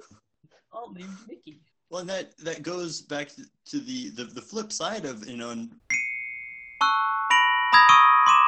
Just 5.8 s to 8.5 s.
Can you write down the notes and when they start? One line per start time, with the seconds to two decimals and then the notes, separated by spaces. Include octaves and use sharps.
5.90 C7 C#7 D#7
6.81 A5 C#6 E6 F#6
7.30 B5 A#6 D7 F#7
7.72 A#5 B5 D#6 E6 G#6 A#6
7.89 C#6 D#6 E6 D7 D#7
8.26 C6 D6 D#7 E7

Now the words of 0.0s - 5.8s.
all named Mickey. Well, and that that goes back to the, the the flip side of you know